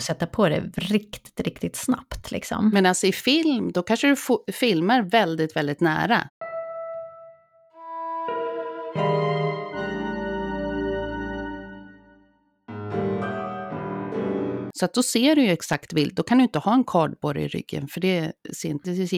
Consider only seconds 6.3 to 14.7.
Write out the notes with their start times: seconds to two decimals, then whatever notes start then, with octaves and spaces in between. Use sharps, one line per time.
6.41 E5
7.76 E4
8.28 A#4
8.95 D#3 G3 G#4 D#5 F5 B5 C6
9.72 A1 G3 D4 A#5 F#6
12.68 G#2
12.90 D#2 A#2 G3 A3
13.21 C#5 E5 F#5 D6 D#6 G6
13.70 D#1 G2
14.11 F#2 B2 D3 G3 A3 E4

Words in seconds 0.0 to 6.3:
sätta på det riktigt, riktigt snabbt. Liksom. Men alltså i film, då kanske du filmar väldigt, väldigt nära.